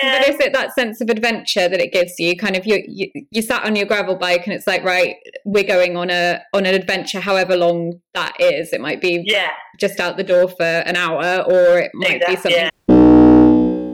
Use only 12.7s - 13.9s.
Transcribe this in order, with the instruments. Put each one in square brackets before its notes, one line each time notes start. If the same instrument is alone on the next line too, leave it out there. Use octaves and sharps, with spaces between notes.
[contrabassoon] B1